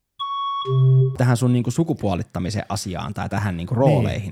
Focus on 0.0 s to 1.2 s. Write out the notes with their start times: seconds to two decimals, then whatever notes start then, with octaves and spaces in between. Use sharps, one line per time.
0.20 C#6
0.67 C3